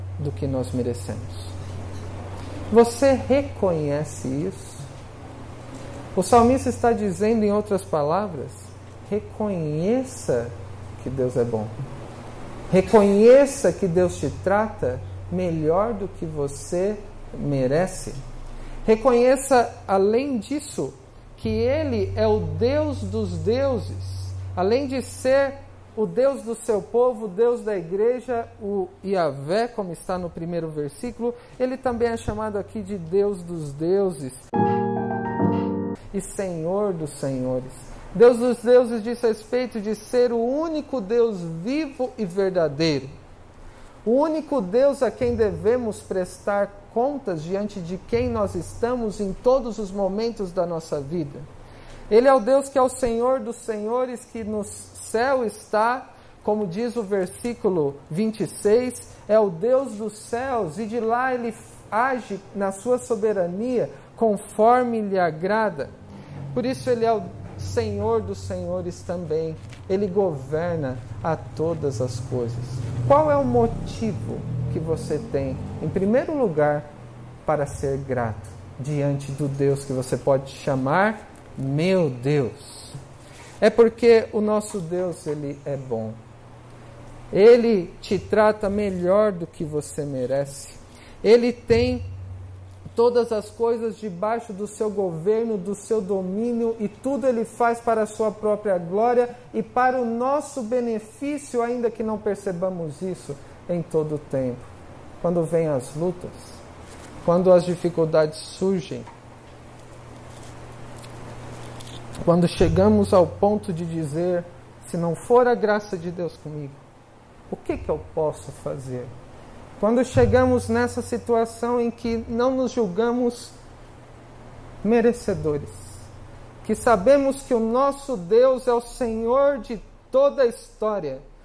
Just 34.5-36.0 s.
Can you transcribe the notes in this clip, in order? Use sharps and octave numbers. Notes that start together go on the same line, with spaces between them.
A#2 G3 A#3 G#5
G5
G5
A#5
G2 F3 A#3